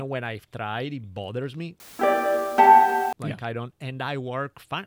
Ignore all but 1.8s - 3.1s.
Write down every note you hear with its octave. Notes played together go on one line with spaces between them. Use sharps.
E4 G4 D5
G4 F#5 A5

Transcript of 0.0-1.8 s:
And when I've tried, it bothers me.